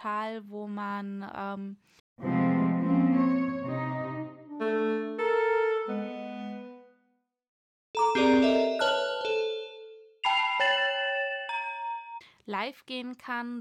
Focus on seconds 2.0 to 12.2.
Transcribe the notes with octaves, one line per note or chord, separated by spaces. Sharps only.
C3 F3 G#3 A3 B3 C4
F3 A#3 C4 C#4
C#5
C3 D#4
D4
A3
A4 A#4
G#3 B3
A4 A#5 D6
C4 G4 G#4 A#4 D5 A#5
A4 A#4 D#5 E5
B4 C#5 A5 F6 F#6
A4 C5
G5 A5 B5 C7 F7
C#5 G5 A6 E7 F#7
A#5